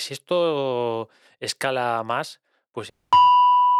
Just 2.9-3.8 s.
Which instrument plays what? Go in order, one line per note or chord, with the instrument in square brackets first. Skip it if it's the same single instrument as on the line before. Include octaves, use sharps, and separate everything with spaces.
[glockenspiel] B5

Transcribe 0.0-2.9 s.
esto escala más, pues